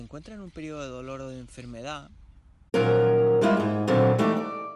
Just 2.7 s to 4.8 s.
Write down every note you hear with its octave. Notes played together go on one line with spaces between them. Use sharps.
A#2 D#3 F3 F#3 C#4 A#4
G3 G#3 A#3 E4 F4 E5
G#2 G#4
A#2 D3 D#3 F#3 B3 C4
E3 A3 D#4 G4 D5
D5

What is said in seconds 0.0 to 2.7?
encuentras en un periodo de dolor o de enfermedad,